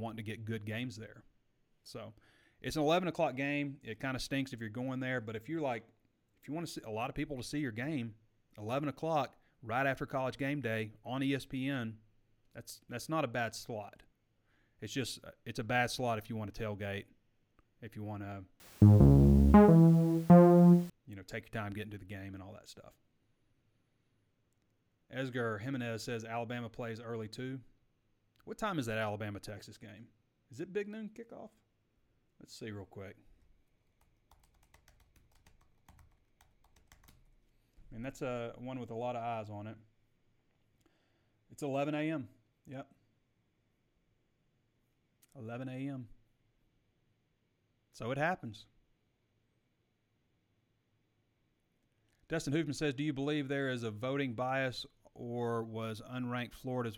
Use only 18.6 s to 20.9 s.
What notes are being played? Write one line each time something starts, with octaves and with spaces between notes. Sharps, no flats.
G#2
C#2
G#3
E3
F3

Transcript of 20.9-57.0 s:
you know take your time getting to the game and all that stuff. Edgar Jimenez says Alabama plays early too. What time is that Alabama Texas game? Is it big noon kickoff? Let's see real quick. I mean, that's a one with a lot of eyes on it. It's 11 a.m. Yep. 11 a.m. So it happens. Dustin Hoofman says, Do you believe there is a voting bias or was unranked Florida's